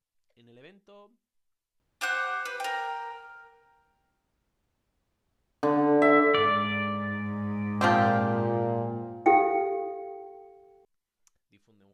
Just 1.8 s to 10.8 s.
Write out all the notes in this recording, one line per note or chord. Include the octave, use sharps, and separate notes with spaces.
G4 C5 F#5 F#6
B4
A#4 G5
D3
E5
G#2 D5
A#2 F3 C4 G4
G4 A4 F5 G5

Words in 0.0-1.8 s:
en el evento,